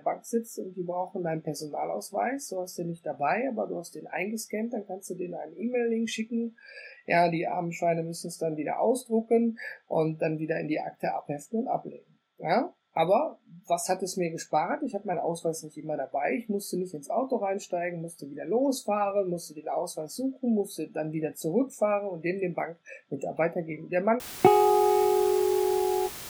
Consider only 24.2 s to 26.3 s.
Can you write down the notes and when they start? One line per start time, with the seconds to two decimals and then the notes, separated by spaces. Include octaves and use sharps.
24.45 F#4 G#4